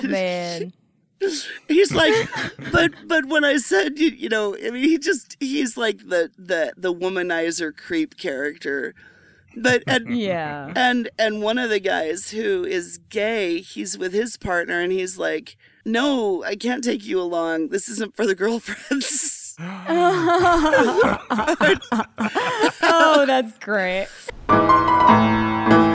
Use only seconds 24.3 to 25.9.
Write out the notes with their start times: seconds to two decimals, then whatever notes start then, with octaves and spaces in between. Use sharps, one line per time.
24.49 G#2 E3 D6
24.69 C6
24.88 B5
25.00 B5
25.07 A2 E3 A#5
25.66 A2 E3